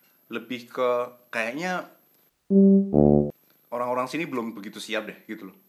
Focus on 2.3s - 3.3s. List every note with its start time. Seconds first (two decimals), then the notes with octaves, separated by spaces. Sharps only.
2.51 G3
2.93 D2